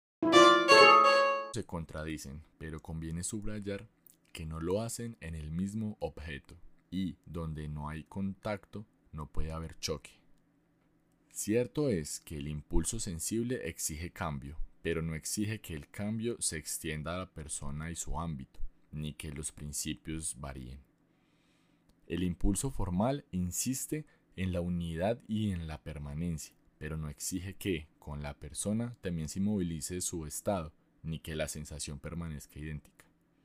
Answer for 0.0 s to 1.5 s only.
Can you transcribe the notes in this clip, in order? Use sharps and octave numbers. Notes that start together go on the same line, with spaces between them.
E4
F4 D5
A4 C#5
G#4
C#5